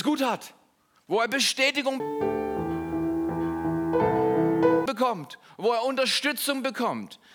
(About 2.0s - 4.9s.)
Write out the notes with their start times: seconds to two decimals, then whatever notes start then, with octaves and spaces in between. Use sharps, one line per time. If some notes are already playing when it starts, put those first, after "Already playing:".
Already playing: D3 A4
2.20 D2 G4
2.57 E2
2.92 E3
3.29 E2
3.64 E3
3.93 B4
4.00 C2 A4
4.35 E3
4.63 B4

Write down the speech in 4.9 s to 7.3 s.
bekommt, wo er Unterstützung bekommt.